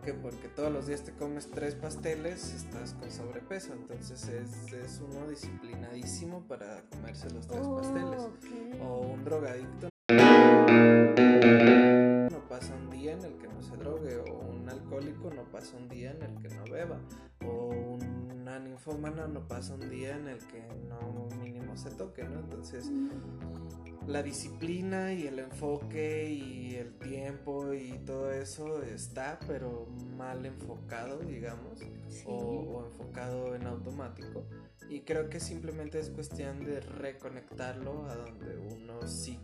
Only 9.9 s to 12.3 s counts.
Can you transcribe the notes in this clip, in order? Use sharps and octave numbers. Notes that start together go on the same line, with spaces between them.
A#2
B2 A#3 D#4 G#4 B4
A#2
B2
A#2
A#2
B2